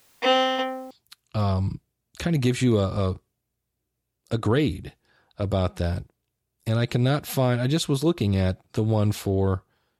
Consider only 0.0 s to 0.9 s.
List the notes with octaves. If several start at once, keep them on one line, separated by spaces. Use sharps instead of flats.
C4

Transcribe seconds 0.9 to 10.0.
um, kind of gives you a, a a grade about that. And I cannot find. I just was looking at the one for